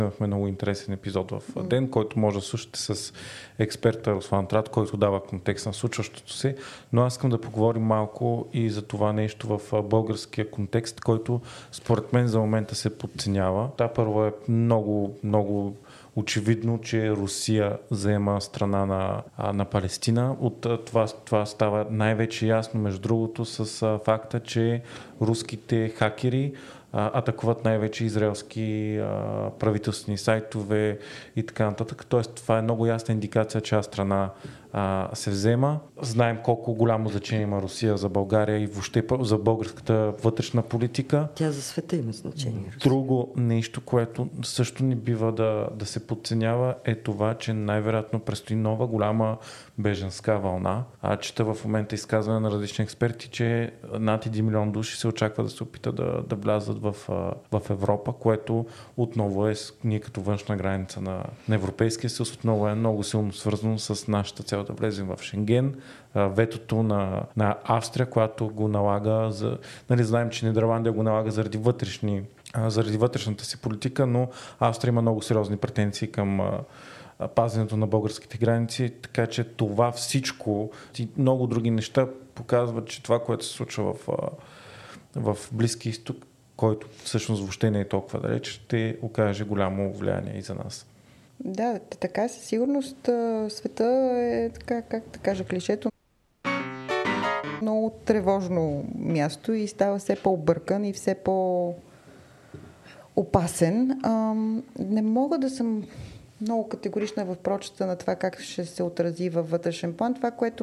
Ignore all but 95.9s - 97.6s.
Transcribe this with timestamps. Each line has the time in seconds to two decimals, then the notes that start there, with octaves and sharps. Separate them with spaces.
96.45 B2 F#3 C#4 C#6 C#7
96.60 C3
96.89 F#4 A4 D5
97.04 A#1 G#2 G3 B3 A#5 B6
97.22 G#4 C#5 D#5 F5 A#5 B5
97.43 G#2 D3